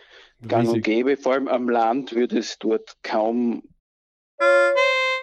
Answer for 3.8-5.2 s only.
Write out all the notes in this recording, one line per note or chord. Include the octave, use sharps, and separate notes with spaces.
F4 C#5
C5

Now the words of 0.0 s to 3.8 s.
gang und gäbe. Vor allem am Land würde es dort kaum